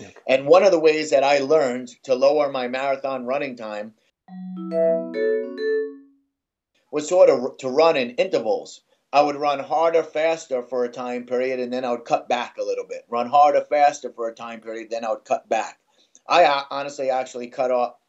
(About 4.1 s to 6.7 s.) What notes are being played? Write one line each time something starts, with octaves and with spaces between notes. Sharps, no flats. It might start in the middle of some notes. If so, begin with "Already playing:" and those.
F#3
E4
B4 E5
B3
F#4 A4 C#5
C#4
A4